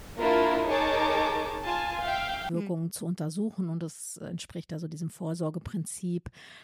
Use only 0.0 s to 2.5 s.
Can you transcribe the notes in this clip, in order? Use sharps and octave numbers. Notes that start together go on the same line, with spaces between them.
A#3 D4 E4 F4 A#4
D#4 G#4 A#4 C#5 A5 D6
F4 G#5 A5
E5 F5 G5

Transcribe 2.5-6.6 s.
Wirkungen mhm. zu untersuchen. Und das entspricht also diesem Vorsorgeprinzip,